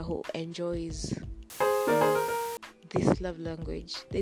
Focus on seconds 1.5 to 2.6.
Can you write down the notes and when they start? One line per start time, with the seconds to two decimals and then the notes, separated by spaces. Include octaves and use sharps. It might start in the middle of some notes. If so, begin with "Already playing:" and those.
1.60 G#4 C5
1.87 D#3 A#3 A#4 D5
2.01 G#4 C5
2.15 A#4
2.28 A#4